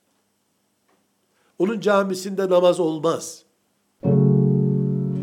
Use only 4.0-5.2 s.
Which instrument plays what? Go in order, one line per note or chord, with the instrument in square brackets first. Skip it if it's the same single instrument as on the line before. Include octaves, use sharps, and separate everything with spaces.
[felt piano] C#3 F#3 A3 C#4